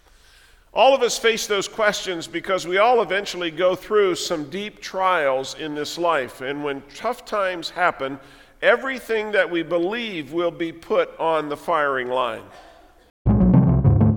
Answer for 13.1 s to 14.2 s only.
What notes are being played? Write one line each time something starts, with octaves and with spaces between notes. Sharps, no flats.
B1 A2 E3 G#3
A#1 F#3
C3 D#3 F3 G3
C2 C3 F3
D#2 G#2 C#3
D2 G#2 D3 A3